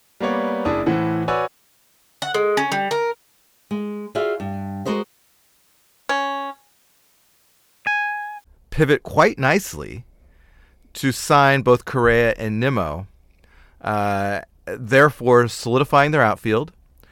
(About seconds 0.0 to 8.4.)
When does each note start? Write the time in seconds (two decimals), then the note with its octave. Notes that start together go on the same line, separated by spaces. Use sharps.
0.20 G3 A#3 B3 C#5 D5
0.65 F#1 D4 E4 G#4 A5 D#6
0.86 A2 E3 C5 F#5
1.28 F#4 B4 C#5 D5 G#5 E6
2.22 F#5
2.34 G#3
2.57 C#4
2.72 G3
2.91 A#4
3.71 G#3
4.15 F4 F#4 G#4 D5 E5 F5
4.40 G2
4.86 G#3 F#4 A#4 C5 D#5
6.09 C#4
7.87 G#5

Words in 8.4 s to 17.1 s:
pivot quite nicely to sign both Correa and Nimmo, uh, therefore solidifying their outfield